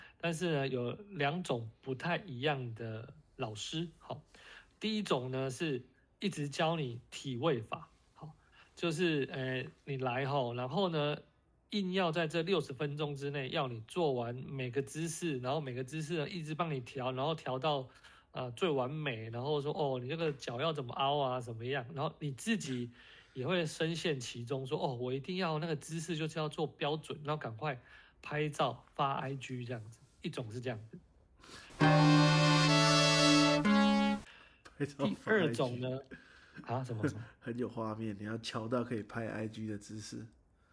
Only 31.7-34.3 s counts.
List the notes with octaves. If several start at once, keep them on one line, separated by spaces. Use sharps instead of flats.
D#3 D4 F4 F#4 C5 G5
A4 C#5 E5
G#3 C#4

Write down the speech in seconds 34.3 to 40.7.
第二种呢，啊什么什么？很有画面，你要敲到可以拍 IG 的姿势，